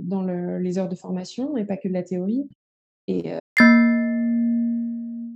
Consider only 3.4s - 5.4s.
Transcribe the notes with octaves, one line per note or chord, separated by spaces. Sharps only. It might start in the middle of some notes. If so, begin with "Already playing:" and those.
A#3 A6 C7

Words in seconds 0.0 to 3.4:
dans le, les heures de formation et pas que de la théorie? Et